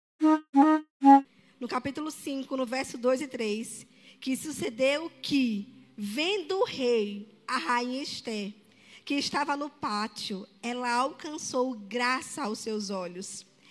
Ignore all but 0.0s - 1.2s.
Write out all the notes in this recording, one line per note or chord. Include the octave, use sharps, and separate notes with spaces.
D#4
C#4
D#4
C#4